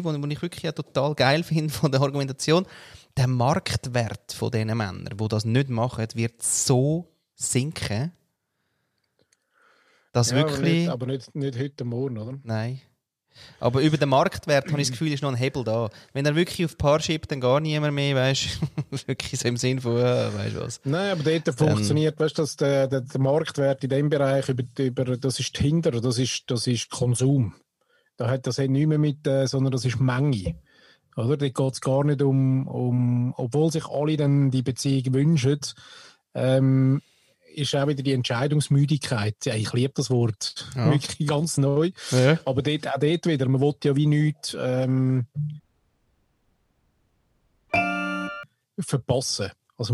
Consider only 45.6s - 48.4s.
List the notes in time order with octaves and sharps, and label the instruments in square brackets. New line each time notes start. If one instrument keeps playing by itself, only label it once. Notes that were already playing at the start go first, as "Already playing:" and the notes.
[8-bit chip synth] F#3 D4 [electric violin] D5 F6 [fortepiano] F5 [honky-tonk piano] D7 E7